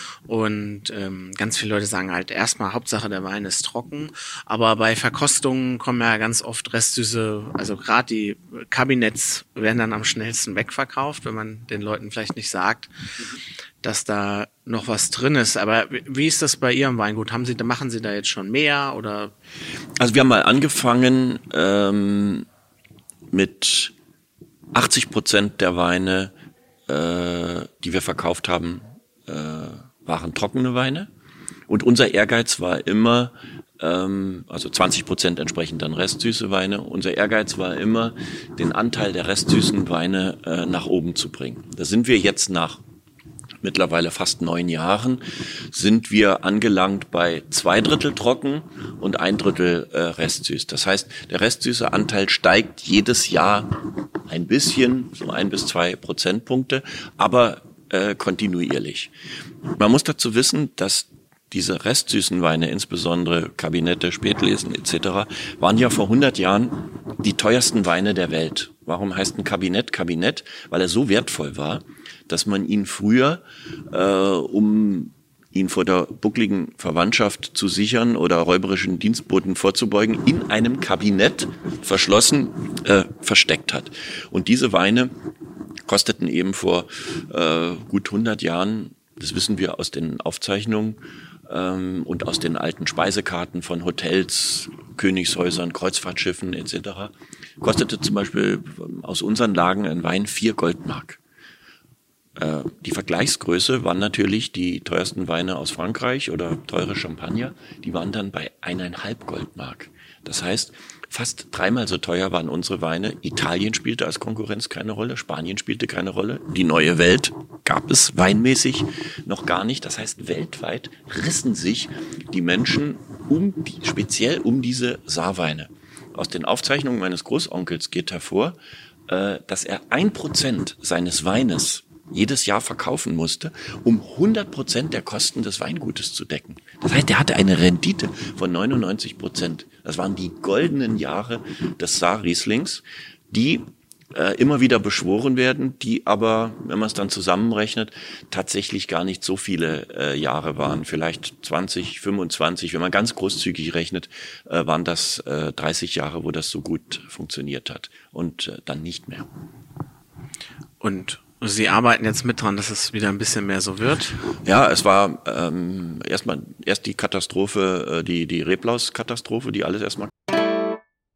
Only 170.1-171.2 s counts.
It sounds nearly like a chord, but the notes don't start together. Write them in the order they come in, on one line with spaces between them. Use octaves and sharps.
G3 E4 A3